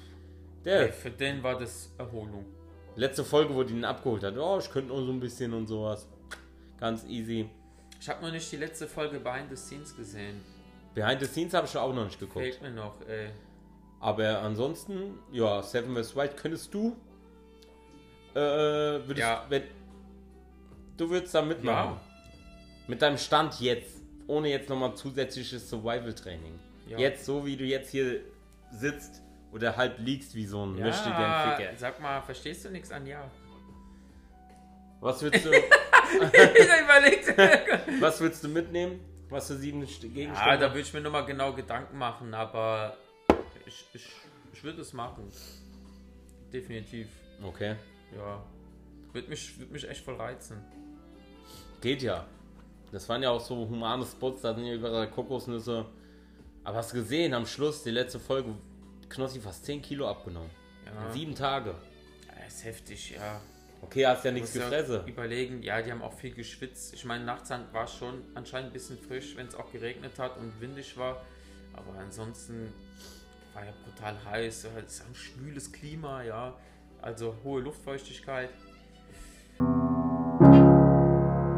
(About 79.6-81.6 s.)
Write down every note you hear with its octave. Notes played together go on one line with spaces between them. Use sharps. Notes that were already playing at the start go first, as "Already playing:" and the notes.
Already playing: E2 C3
C#2 C#3 F3